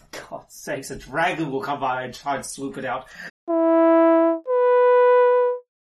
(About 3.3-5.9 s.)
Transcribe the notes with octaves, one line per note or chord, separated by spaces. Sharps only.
E4
B4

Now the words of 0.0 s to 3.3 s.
For God's sakes, a dragon will come by and try and swoop it out.